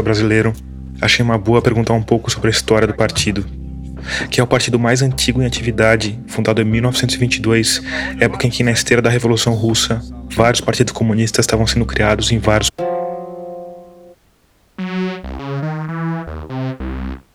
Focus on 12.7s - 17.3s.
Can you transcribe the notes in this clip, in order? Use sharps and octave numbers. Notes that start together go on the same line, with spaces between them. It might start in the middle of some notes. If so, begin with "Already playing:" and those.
F3 F#3
F#3
C2
C#3
D#3
E3
D#2
C3
C2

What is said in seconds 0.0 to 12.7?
Brasileiro, achei uma boa perguntar um pouco sobre a história do partido. Que é o partido mais antigo em atividade, fundado em 1922, época em que, na esteira da Revolução Russa, vários partidos comunistas estavam sendo criados em vários